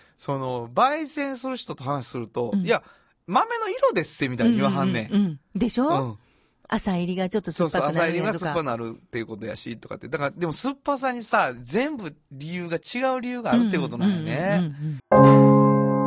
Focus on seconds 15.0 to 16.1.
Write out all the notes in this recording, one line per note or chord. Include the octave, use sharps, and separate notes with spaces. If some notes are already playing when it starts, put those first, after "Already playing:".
C#3 G#3 C5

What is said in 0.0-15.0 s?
その、焙煎する人と話すると、うんいや、豆の色ですせ、みたいに言わはんねん。ううんうんでしょ、うん朝入りがちょっとそうそう、酸っぱくな朝入りがるやとか。酸っぱなるっていうことやし、とかって。だから、でも酸っぱさにさ、全部理由が違う理由があるってことなんやうんうんね。